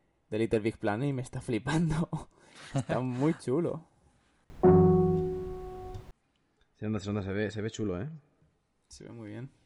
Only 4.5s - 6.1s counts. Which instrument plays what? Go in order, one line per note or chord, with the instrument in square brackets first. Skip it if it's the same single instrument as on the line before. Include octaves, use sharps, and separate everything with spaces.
[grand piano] F#2 E3 F#4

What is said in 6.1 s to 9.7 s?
Se, anda, se, anda, se, ve, se ve chulo, ¿eh? Se ve muy bien.